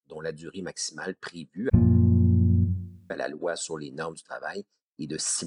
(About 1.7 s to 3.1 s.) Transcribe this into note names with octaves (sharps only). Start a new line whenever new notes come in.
F#2 A#2 F3